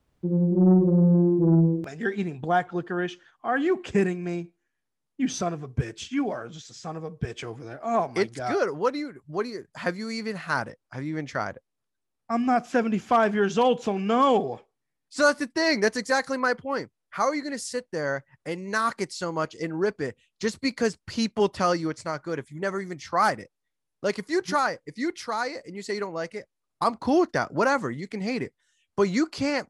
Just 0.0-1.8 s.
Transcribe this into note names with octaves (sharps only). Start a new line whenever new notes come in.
F3
F#3
F3
E3